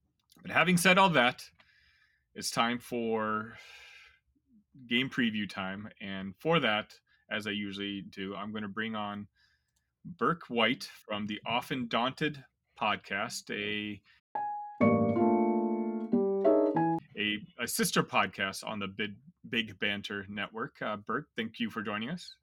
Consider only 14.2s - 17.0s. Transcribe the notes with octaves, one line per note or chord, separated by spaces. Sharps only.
G#5
A1 G2 A#3 D5 C#6 C#7
A3 A#3 D4 F4
G3 G4
D4 D#4 G#4 A#4 C#5 E5
E3 G#5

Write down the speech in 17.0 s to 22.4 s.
a, a sister podcast on the Big, Big Banter Network. Uh, Burke, thank you for joining us.